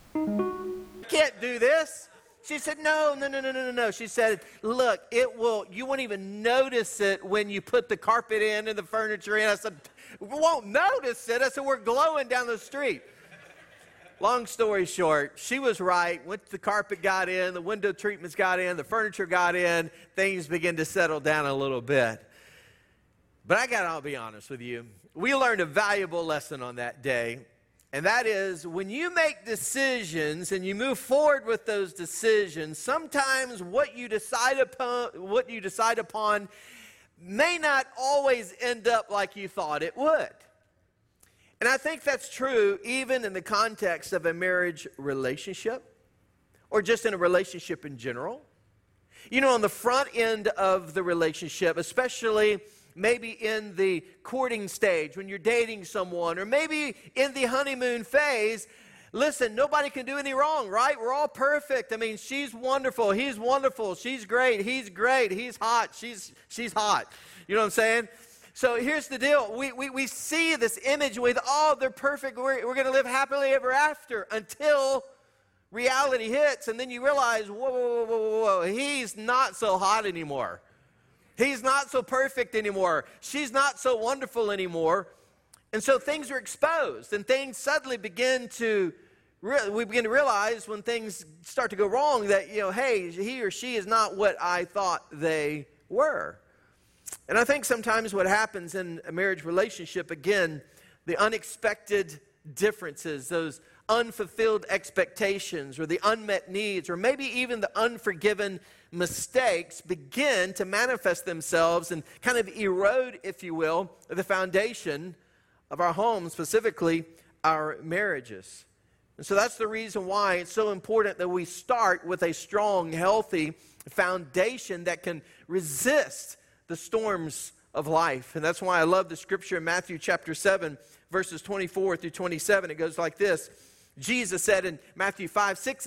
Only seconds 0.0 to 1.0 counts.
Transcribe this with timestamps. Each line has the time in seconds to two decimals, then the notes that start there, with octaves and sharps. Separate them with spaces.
0.15 D#4
0.27 G#3
0.39 F#4